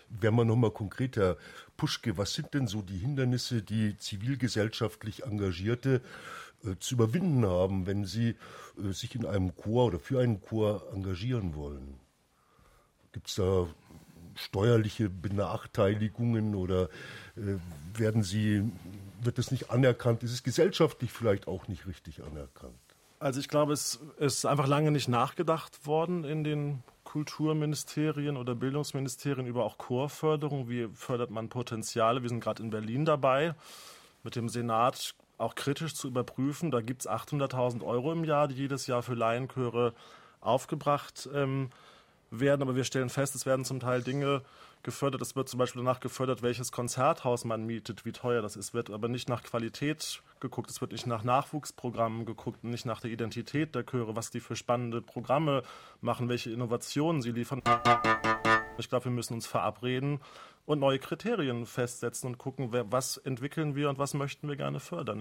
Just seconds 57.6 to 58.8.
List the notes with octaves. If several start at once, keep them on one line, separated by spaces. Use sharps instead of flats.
A#2
A#2
A2
A2
A2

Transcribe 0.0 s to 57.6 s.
Wenn man nochmal konkreter, Puschke, was sind denn so die Hindernisse, die zivilgesellschaftlich Engagierte äh, zu überwinden haben, wenn sie äh, sich in einem Chor oder für einen Chor engagieren wollen? Gibt es da steuerliche Benachteiligungen oder äh, werden sie, wird das nicht anerkannt? Ist es gesellschaftlich vielleicht auch nicht richtig anerkannt? Also ich glaube, es ist einfach lange nicht nachgedacht worden in den Kulturministerien oder Bildungsministerien über auch Chorförderung. Wie fördert man Potenziale? Wir sind gerade in Berlin dabei, mit dem Senat auch kritisch zu überprüfen. Da gibt es 800.000 Euro im Jahr, die jedes Jahr für Laienchöre aufgebracht ähm, werden, aber wir stellen fest, es werden zum Teil Dinge gefördert. Es wird zum Beispiel danach gefördert, welches Konzerthaus man mietet, wie teuer das ist. Wird aber nicht nach Qualität geguckt. Es wird nicht nach Nachwuchsprogrammen geguckt, nicht nach der Identität der Chöre, was die für spannende Programme machen, welche Innovationen sie liefern.